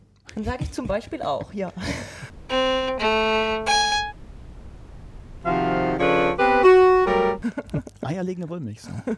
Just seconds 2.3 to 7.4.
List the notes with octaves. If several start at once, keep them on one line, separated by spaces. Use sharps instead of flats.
C4
A3
G#5
C3 D#3 F3 F#4 F5
C#3 F3 D4 A4 B4 C#5
B3 C4 G4 B4
F#4
F#3 G3 A3 A#4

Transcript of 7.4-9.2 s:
Eierlegende Wollmilchsau.